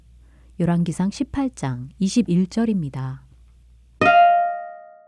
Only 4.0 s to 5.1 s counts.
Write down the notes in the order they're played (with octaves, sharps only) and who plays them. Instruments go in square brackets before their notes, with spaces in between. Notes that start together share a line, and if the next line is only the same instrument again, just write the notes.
[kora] D#5 F5